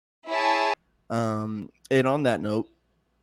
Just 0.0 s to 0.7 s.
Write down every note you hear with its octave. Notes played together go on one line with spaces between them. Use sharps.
E4 G#4 C#5 E5 A5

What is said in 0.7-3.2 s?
Um, and on that note,